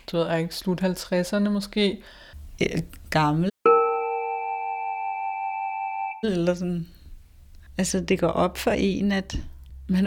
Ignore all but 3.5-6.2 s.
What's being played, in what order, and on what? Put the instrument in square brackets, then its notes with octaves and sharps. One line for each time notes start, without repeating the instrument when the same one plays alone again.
[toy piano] A#4 [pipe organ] G5 A5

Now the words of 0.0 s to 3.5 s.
Du ved, er ikke slut 50'erne måske? Gammel